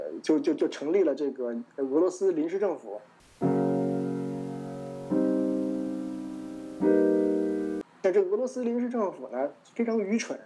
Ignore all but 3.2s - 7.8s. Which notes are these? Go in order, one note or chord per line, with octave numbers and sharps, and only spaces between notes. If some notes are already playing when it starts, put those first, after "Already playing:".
C#3 F#3 A#3
G3 C4 D#4
G3 A#3 D#4 G4 B4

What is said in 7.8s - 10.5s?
但这个俄罗斯临时政府呢，非常愚蠢。